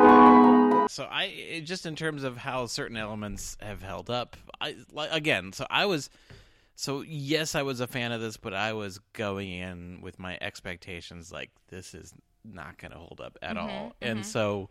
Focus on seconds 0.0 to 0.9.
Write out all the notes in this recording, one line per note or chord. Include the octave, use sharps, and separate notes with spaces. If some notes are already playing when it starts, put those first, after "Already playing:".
Already playing: G#3 B3 D#4 B5
C#6
B5
A#5
B5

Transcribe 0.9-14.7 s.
So I it, just in terms of how certain elements have held up. I like again. So I was. So yes, I was a fan of this, but I was going in with my expectations like this is not going to hold up at all, and so